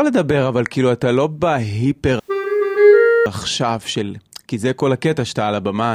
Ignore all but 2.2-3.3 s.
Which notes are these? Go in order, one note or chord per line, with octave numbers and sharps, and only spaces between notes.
G4
G#4
G4
G#4
A#4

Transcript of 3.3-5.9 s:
עכשיו של כי זה כל הקטע שאתה על הבמה